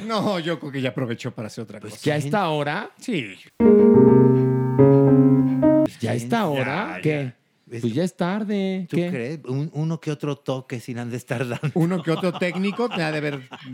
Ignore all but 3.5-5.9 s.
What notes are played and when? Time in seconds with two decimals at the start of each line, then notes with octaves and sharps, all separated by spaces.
3.60 A#3
3.65 G#3
3.79 A#3
3.94 C3
4.07 C3
4.79 C#3
5.07 C4
5.62 D#4